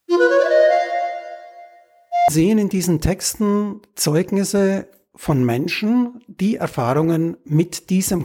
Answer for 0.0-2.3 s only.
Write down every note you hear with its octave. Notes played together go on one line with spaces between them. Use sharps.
F4
B4
C#5
D5
E5
D#5
F5
F5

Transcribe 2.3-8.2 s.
sehen in diesen Texten Zeugnisse von Menschen, die Erfahrungen mit diesem